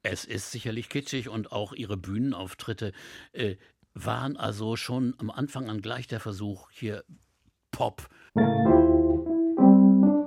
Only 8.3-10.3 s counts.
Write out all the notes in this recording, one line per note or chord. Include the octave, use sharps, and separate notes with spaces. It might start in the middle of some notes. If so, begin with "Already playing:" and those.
A2 C#3 A3 A#4 F5 A6
D#2 E4 F4 G4 C5
E4
G3 C4 G4
D4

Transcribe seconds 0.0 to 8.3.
Es ist sicherlich kitschig und auch ihre Bühnenauftritte äh, waren also schon am Anfang an gleich der Versuch, hier Pop